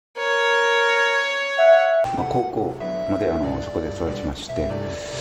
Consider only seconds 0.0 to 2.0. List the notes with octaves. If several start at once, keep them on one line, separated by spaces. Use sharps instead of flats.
A#4 C#5
E5 F#5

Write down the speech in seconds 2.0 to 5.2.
まあ、高校まであのそこで育ちまして、